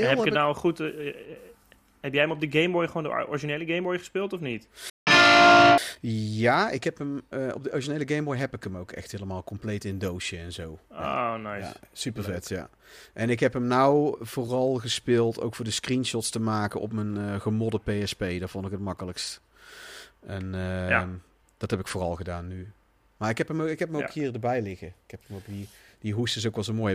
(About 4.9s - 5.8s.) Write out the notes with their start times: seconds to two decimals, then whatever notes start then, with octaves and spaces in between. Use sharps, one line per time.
5.08 D4 F4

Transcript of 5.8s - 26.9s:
Ja, ik heb hem... eh, op de originele Game Boy heb ik hem ook echt helemaal compleet in doosje en zo. Oh, nice. Ja, super vet, ja. En ik heb hem nou vooral gespeeld, ook voor de screenshots te maken op mijn eh gemodde PSP. Daar vond ik het makkelijkst. En eh, Ja. dat heb ik vooral gedaan nu. Maar ik heb hem, ook- ik heb hem ook hier erbij liggen. Ik heb hem ook die, die hoes is ook wel zo mooi.